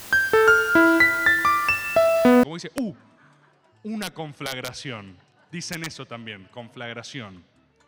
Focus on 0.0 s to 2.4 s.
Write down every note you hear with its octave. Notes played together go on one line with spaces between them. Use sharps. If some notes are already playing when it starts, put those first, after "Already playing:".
G6
A4
F6
E4
B6
A6
D6
E7
E5
B3